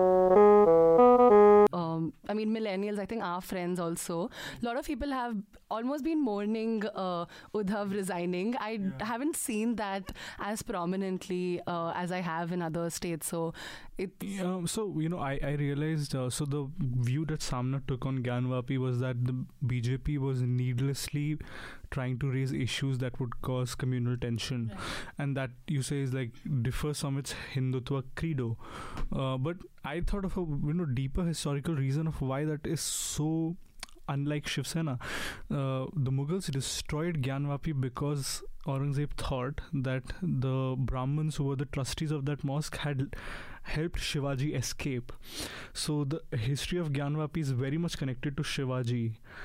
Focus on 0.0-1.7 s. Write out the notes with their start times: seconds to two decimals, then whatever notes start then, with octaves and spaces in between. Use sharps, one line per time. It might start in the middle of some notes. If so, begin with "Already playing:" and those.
Already playing: F#3
0.30 F#3
0.36 G#3
0.66 E3
0.98 B3
1.18 B3
1.30 G#3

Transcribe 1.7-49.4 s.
Um, I mean, millennials, I think our friends also. A lot of people have almost been mourning uh, Uddhav resigning. I yeah. haven't seen that as prominently uh, as I have in other states. So it's. So, you know, I, I realized, uh, so the view that Samna took on Ganwapi was that the BJP was needlessly trying to raise issues that would cause communal tension. Right. And that you say is like differs from its Hindutva credo. Uh, but I thought of a you know deeper historical reason of why that is so unlike Shiv Sena. Uh, the Mughals destroyed Gyanvapi because Aurangzeb thought that the Brahmins who were the trustees of that mosque had helped Shivaji escape. So the history of Gyanvapi is very much connected to Shivaji.